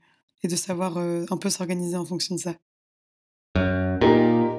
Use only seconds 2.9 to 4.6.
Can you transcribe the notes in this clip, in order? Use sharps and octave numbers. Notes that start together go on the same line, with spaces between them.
F#2
A#2 D#4 G4 A#4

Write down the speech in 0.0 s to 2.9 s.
et, de savoir un peu s'organiser en fonction de ça.